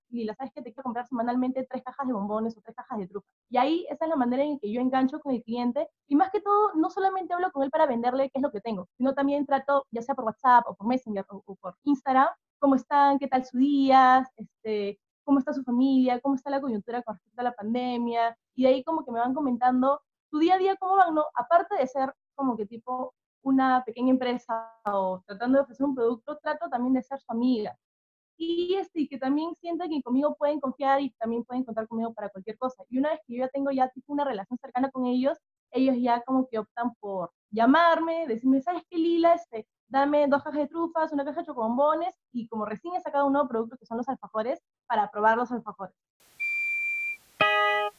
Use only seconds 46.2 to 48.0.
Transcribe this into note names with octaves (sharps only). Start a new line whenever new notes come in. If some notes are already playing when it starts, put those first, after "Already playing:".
D7
G#4 D#5 B6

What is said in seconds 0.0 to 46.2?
y la sabes que te quiero comprar semanalmente tres cajas de bombones o tres cajas de trufa. Y ahí esa es la manera en que yo engancho con el cliente. Y más que todo, no solamente hablo con él para venderle qué es lo que tengo, sino también trato, ya sea por WhatsApp o por Messenger o, o por Instagram, cómo están, qué tal su día, este, cómo está su familia, cómo está la coyuntura con respecto a la pandemia, y de ahí como que me van comentando su día a día cómo van, ¿no? Aparte de ser como que tipo una pequeña empresa o tratando de ofrecer un producto, trato también de ser su amiga. Y este, que también sienta que conmigo pueden confiar y también pueden contar conmigo para cualquier cosa. Y una vez que yo ya tengo ya tipo una relación cercana con ellos, ellos ya como que optan por llamarme, decirme, ¿sabes qué, Lila? Este, dame dos cajas de trufas, una caja de chocobombones y como recién he sacado un nuevo producto que son los alfajores, para probar los alfajores.